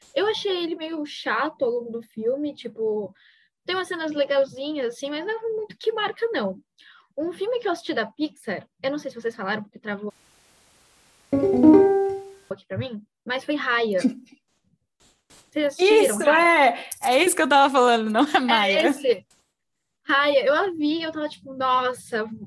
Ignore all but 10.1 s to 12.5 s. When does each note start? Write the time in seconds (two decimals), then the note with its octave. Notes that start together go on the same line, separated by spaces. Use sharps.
11.33 C#4
11.43 G4
11.53 B3
11.63 D#4
11.73 G4